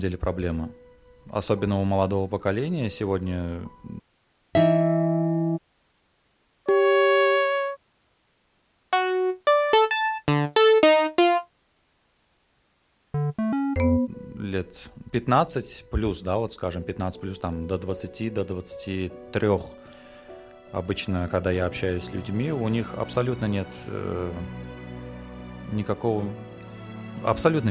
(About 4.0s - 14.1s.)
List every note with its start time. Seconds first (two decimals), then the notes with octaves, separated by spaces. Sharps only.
4.55 E3 D#4 E5
6.69 G4 C#5
8.93 F#4
9.47 D5
9.73 A4
9.91 A5
10.28 D3
10.56 A4
10.83 D#4
11.18 F4
13.14 D3
13.38 A3
13.53 C#4
13.76 F2 B3 C5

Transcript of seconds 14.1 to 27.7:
лет 15 плюс, да, вот скажем, 15 плюс там до 20, до 23. Обычно, когда я общаюсь с людьми, у них абсолютно нет э, никакого, абсолютно